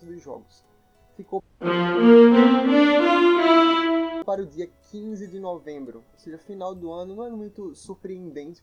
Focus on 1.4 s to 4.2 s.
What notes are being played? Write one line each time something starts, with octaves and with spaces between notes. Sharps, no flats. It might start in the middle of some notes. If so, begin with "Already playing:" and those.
F3
A#3
C4
D4
F4
E4